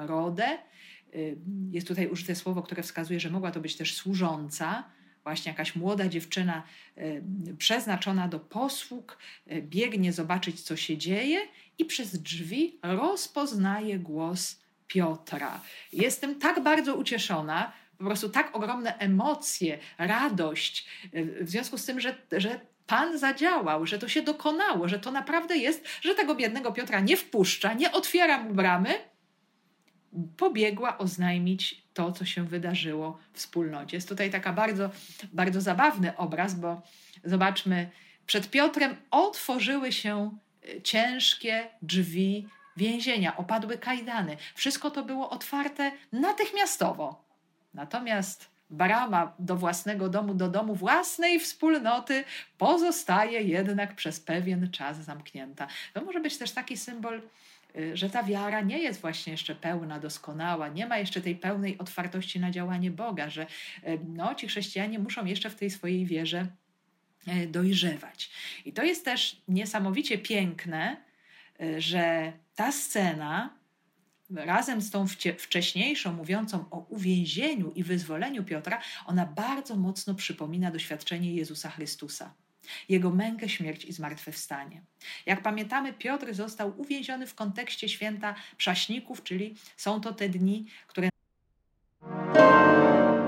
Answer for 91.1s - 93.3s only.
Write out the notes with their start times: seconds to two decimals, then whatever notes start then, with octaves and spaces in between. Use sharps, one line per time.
92.00 D#3 F#3 A#3
92.35 G2 D3 D#4 C5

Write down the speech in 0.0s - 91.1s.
Rodę. Jest tutaj użyte słowo, które wskazuje, że mogła to być też służąca, właśnie jakaś młoda dziewczyna przeznaczona do posług, e, biegnie zobaczyć, co się dzieje i przez drzwi rozpoznaje głos Piotra. Jestem tak bardzo ucieszona, po prostu tak ogromne emocje, radość, e, w związku z tym, że, że Pan zadziałał, że to się dokonało, że to naprawdę jest, że tego biednego Piotra nie wpuszcza, nie otwiera mu bramy, pobiegła oznajmić to, co się wydarzyło w wspólnocie. Jest tutaj taka bardzo, bardzo zabawny obraz, bo zobaczmy, przed Piotrem otworzyły się e, ciężkie drzwi więzienia, opadły kajdany. Wszystko to było otwarte natychmiastowo. Natomiast brama do własnego domu, do domu własnej wspólnoty pozostaje jednak przez pewien czas zamknięta. To może być też taki symbol Y, że ta wiara nie jest właśnie jeszcze pełna, doskonała, nie ma jeszcze tej pełnej otwartości na działanie Boga, że y, no, ci chrześcijanie muszą jeszcze w tej swojej wierze y, dojrzewać. I to jest też niesamowicie piękne, że ta scena razem z tą wcześniejszą, mówiącą o uwięzieniu i wyzwoleniu Piotra, ona bardzo mocno przypomina doświadczenie Jezusa Chrystusa. Jego mękę, śmierć i zmartwychwstanie. Jak pamiętamy, Piotr został uwięziony w kontekście święta Przaśników, czyli są to te dni, które